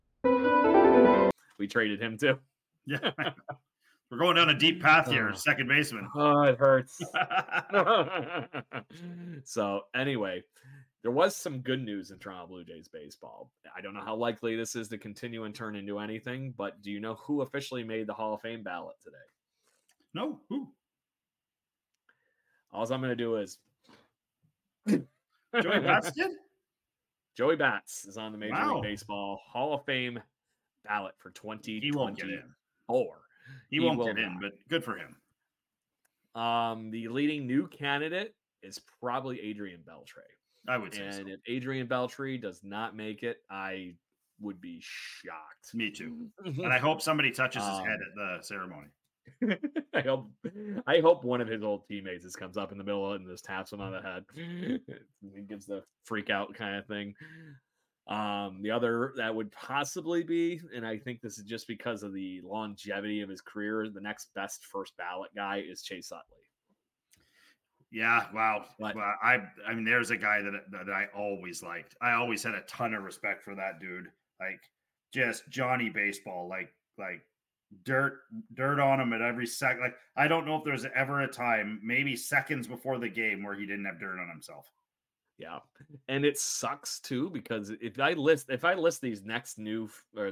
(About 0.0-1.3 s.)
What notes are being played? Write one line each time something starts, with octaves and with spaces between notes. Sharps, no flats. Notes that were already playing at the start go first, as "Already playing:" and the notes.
C4 B4
D4 B4
E4 A4
F4 G4
C4 A4
B3 B4
G3 B4
C5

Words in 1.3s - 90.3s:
we traded him too. Yeah. We're going down a deep path here, oh. second baseman. Oh, it hurts. so anyway, there was some good news in Toronto Blue Jays baseball. I don't know how likely this is to continue and turn into anything, but do you know who officially made the Hall of Fame ballot today? No, who? All I'm going to do is Joey Bats did. Joey Bats is on the Major wow. League Baseball Hall of Fame ballot for 2024. He won't get in. He, he won't get in, but good for him. Um, the leading new candidate is probably Adrian Beltre. I would say. And so. if Adrian Beltre does not make it, I would be shocked. Me too. And I hope somebody touches his Um, head at the ceremony. I hope I hope one of his old teammates just comes up in the middle of it and just taps him on the head. he gives the freak out kind of thing. Um, the other that would possibly be, and I think this is just because of the longevity of his career, the next best first ballot guy is Chase Utley. Yeah, wow. But- Well, I I mean, there's a guy that that I always liked. I always had a ton of respect for that dude. Like just Johnny baseball, like like dirt dirt on him at every sec. Like I don't know if there's ever a time, maybe seconds before the game, where he didn't have dirt on himself. Yeah, and it sucks too because if I list if I list these next new or